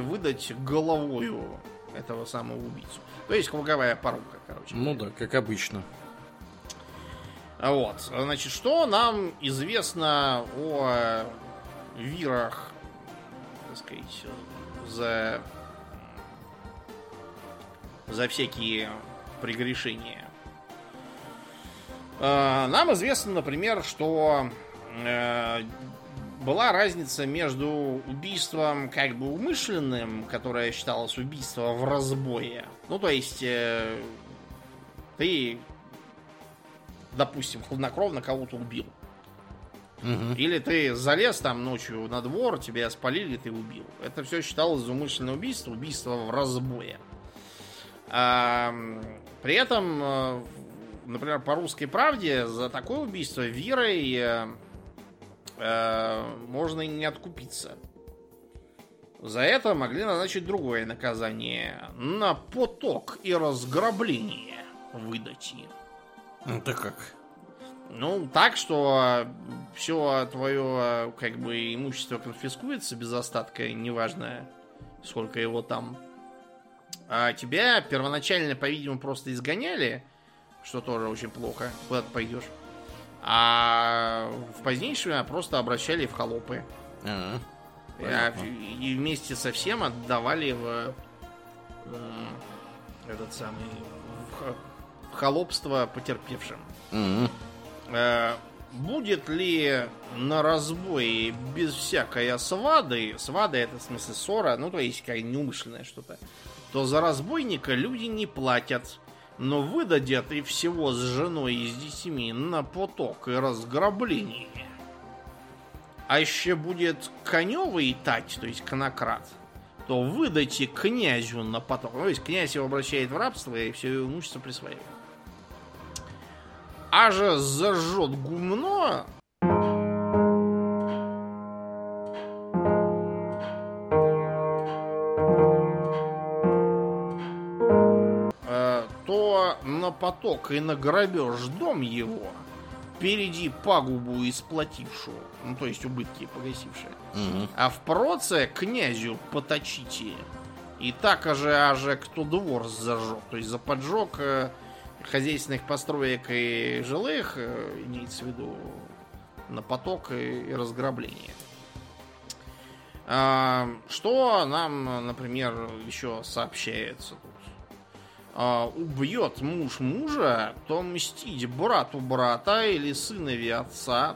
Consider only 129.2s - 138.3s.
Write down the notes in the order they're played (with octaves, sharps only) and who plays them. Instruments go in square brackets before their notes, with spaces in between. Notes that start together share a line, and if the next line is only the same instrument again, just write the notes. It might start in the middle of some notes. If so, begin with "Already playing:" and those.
[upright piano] F3
G#2 G#3
G#2 G#3
F3
G#2 G#3
D#3
D#3
F3
D#3
F3
A#3
G#2 G#3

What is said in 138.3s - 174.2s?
э, то на поток и на грабеж дом его, впереди пагубу исплатившую, ну то есть убытки погасившие, мгм. а в проце князю поточите. И так же, аже кто двор зажег, то есть за поджог э, хозяйственных построек и жилых, э, имеется в виду на поток и, и разграбление. А, Что нам, например, еще сообщается тут? А, Убьет муж мужа, то мстить брату брата или сынове отца,